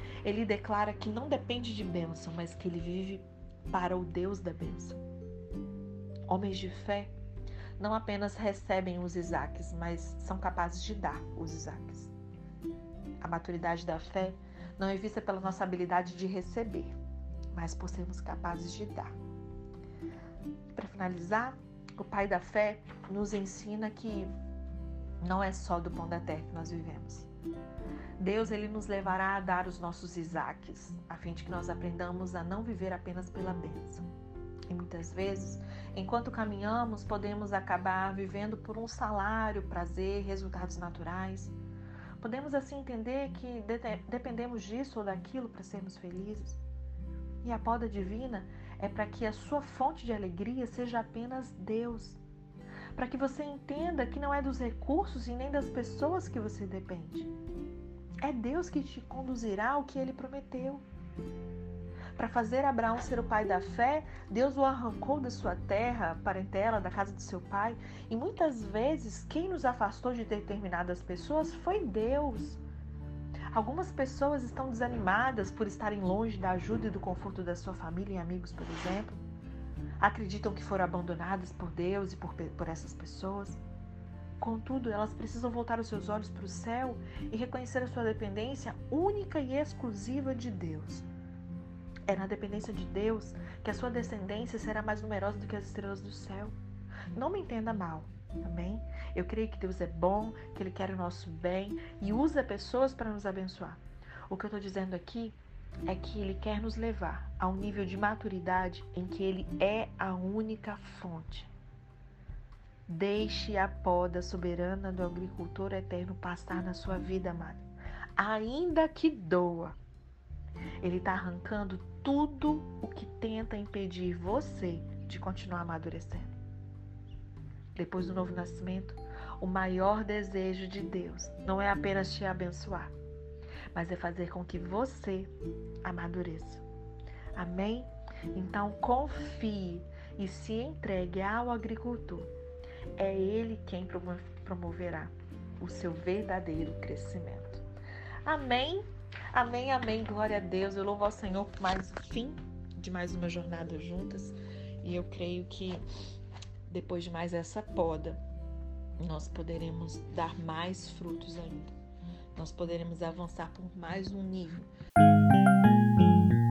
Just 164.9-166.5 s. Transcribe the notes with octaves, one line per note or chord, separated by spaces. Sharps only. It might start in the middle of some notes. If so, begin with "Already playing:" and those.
G#2 D#3 G#3 F5
C3 G3 G5
F5
A#2 G#3 G#5
G2 F3 G#3
A#2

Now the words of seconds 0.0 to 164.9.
ele declara que não depende de bênção, mas que ele vive para o Deus da bênção. Homens de fé não apenas recebem os Isaques, mas são capazes de dar os Isaques. A maturidade da fé não é vista pela nossa habilidade de receber, mas por sermos capazes de dar. Para finalizar, o Pai da Fé nos ensina que não é só do pão da terra que nós vivemos. Deus ele nos levará a dar os nossos Isaques, a fim de que nós aprendamos a não viver apenas pela bênção. E muitas vezes, enquanto caminhamos, podemos acabar vivendo por um salário, prazer, resultados naturais. Podemos assim entender que dependemos disso ou daquilo para sermos felizes. E a poda divina é para que a sua fonte de alegria seja apenas Deus. para que você entenda que não é dos recursos e nem das pessoas que você depende. É Deus que te conduzirá ao que ele prometeu. Para fazer Abraão ser o pai da fé, Deus o arrancou da sua terra, parentela, da casa de seu pai. E muitas vezes, quem nos afastou de determinadas pessoas foi Deus. Algumas pessoas estão desanimadas por estarem longe da ajuda e do conforto da sua família e amigos, por exemplo. Acreditam que foram abandonadas por Deus e por, por essas pessoas. Contudo, elas precisam voltar os seus olhos para o céu e reconhecer a sua dependência única e exclusiva de Deus. É na dependência de Deus que a sua descendência será mais numerosa do que as estrelas do céu. Não me entenda mal, amém? Eu creio que Deus é bom, que Ele quer o nosso bem e usa pessoas para nos abençoar. O que eu estou dizendo aqui é que Ele quer nos levar a um nível de maturidade em que Ele é a única fonte. Deixe a poda soberana do agricultor eterno passar na sua vida, amado. Ainda que doa. Ele está arrancando tudo o que tenta impedir você de continuar amadurecendo. Depois do novo nascimento, o maior desejo de Deus não é apenas te abençoar, mas é fazer com que você amadureça. Amém? Então confie e se entregue ao agricultor. É ele quem promoverá o seu verdadeiro crescimento. Amém? Amém, amém. Glória a Deus. Eu louvo ao Senhor por mais um fim de mais uma jornada juntas. E eu creio que depois de mais essa poda, nós poderemos dar mais frutos ainda. Nós poderemos avançar por mais um nível,